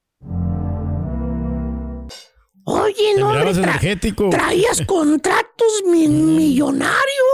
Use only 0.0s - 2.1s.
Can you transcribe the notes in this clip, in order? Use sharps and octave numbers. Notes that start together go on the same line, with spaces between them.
F1 F2 D3 F3
C2 C3 E3 A#3